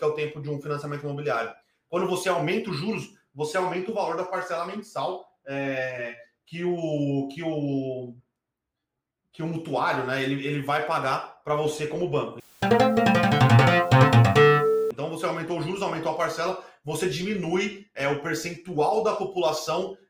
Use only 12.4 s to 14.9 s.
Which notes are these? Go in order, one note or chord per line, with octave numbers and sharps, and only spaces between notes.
G3
A#3
C4
A#3
G3
F3
G3
D3
C3
A#2
C3
F3
C3
D3
A#2
G2
D3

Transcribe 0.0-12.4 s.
é o tempo de um financiamento imobiliário. Quando você aumenta os juros, você aumenta o valor da parcela mensal é, que o. Que o que o mutuário, né, ele, ele vai pagar para você como banco.